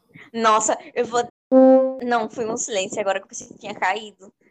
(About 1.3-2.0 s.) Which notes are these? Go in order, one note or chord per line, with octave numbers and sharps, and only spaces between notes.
C4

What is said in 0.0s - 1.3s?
Nossa, eu vou.